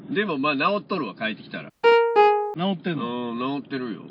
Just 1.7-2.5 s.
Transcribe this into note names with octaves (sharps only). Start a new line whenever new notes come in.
A#4
G#4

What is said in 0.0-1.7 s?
でもまあ治っとるわ、帰ってきたら。